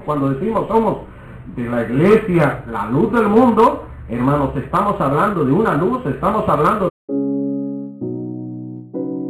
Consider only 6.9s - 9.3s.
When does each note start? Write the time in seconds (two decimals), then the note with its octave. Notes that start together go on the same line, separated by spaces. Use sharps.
7.09 C#3 G#3 C#4 G#4
8.01 B2 F#3 D#4
8.93 C#3 F#3 D#4 B4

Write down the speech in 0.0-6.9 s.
Cuando decimos somos de la iglesia, la luz del mundo, Hermanos, estamos hablando de una luz, estamos hablando